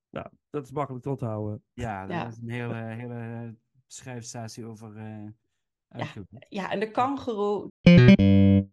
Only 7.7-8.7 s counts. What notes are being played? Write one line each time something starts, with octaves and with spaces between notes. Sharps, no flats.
F3
B2
G3
G2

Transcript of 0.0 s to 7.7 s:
Nou, dat is makkelijk te onthouden. Ja, Ja. is een hele, hele schrijfsessie over eh uitgewerkt. Ja, en de kangoeroe,